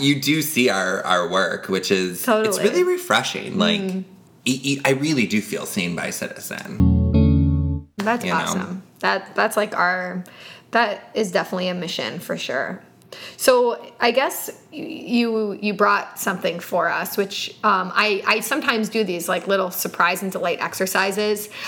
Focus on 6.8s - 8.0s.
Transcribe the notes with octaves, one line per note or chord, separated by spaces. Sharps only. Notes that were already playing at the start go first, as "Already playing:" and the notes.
Already playing: E2 B2 F#3 A3 C#4
E2 D3 A3 C#4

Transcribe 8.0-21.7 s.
That's you know? awesome. That that's like our that is definitely a mission for sure. So I guess you you brought something for us, which um, I I sometimes do these like little surprise and delight exercises.